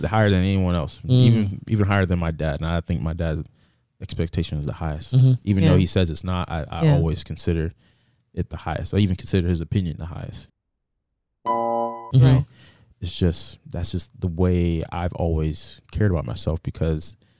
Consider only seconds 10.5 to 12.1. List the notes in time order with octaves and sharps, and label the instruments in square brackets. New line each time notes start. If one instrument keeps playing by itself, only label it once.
[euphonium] A#2 [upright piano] B5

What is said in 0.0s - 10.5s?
I- higher than anyone else. Mm. Even even higher than my dad. And I think my dad's expectation is the highest. Mhm. Even Yeah. though he says it's not, I, I Yeah. always consider it the highest. I even consider his opinion the highest.